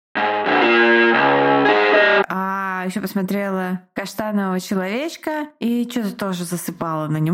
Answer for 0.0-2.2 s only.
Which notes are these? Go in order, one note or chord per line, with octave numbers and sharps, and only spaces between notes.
G#2
F2 D3
A#3 F4
C#2
D#4 G#4
G3 D#5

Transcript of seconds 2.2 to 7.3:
А еще посмотрела Каштанового человечка и что-то тоже засыпала на нем.